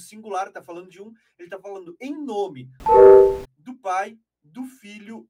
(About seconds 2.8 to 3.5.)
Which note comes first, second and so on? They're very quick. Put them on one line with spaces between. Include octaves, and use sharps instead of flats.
A5 A#4 B4 G4 D#5